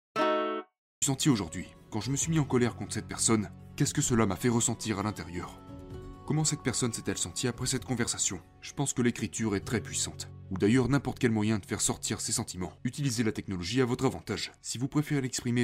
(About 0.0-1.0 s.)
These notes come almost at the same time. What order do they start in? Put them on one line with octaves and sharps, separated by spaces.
A3 D#4 F#4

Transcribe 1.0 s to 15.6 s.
senti aujourd'hui? Quand je me suis mis en colère contre cette personne, qu'est-ce que cela m'a fait ressentir à l'intérieur? Comment cette personne s'est-elle sentie après cette conversation? Je pense que l'écriture est très puissante. Ou d'ailleurs n'importe quel moyen de faire sortir ses sentiments. Utilisez la technologie à votre avantage. Si vous préférez l'exprimer